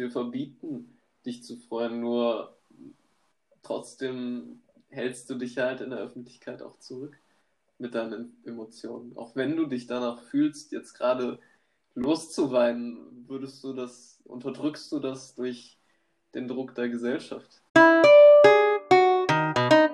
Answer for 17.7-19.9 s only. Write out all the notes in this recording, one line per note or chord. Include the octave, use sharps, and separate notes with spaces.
E4
D5
G#4
F#4
D#3
B2
D#4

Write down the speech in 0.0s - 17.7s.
dir verbieten, dich zu freuen, nur trotzdem hältst du dich halt in der Öffentlichkeit auch zurück mit deinen Emotionen. Auch wenn du dich danach fühlst, jetzt gerade loszuweinen, würdest du das, unterdrückst du das durch den Druck der Gesellschaft.